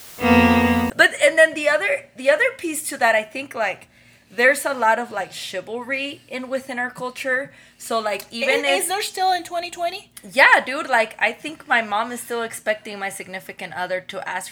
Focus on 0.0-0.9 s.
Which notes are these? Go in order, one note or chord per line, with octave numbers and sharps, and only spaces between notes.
F2 A#3 B3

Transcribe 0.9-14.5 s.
But and then the other the other piece to that, I think like there's a lot of like chivalry in within our culture. So like even is, if there still in 2020? yeah, dude, like I think my mom is still expecting my significant other to ask